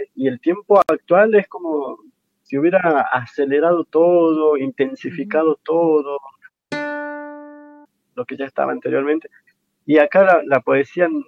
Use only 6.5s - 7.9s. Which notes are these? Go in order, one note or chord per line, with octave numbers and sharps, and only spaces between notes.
D4